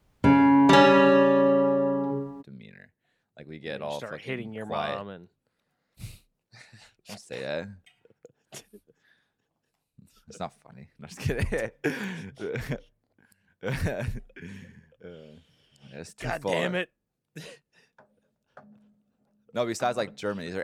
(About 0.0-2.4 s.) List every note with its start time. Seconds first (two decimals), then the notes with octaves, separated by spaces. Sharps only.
0.24 C#3
0.69 G3 C#4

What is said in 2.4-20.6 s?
demeanor. Like we get You all start hitting your quiet. mom and Don't say that. it's not funny. I'm just kidding. Uh, it's too God far. damn it. No, besides like German, is there